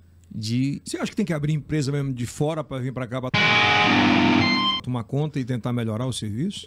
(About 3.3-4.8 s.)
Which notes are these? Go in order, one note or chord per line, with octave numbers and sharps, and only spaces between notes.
G#3 F#4
E2 G2
C6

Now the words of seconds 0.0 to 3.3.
de. Você acha que tem que abrir empresa mesmo de fora para vir para cá para